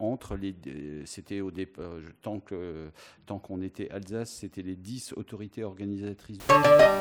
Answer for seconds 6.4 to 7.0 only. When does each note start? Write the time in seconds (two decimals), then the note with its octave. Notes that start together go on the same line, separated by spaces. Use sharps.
6.49 D3 C#5
6.64 D3 D5
6.79 G3 D#5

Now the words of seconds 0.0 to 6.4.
entre les. C'était au départ, euh, tant que tant qu'on était Alsace, c'était les 10 autorités organisatrices